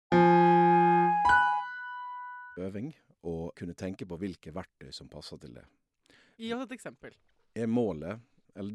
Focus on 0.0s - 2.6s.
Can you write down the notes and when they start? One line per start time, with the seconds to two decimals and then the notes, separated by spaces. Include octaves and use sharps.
0.12 F3 G#5
1.25 B5 F#6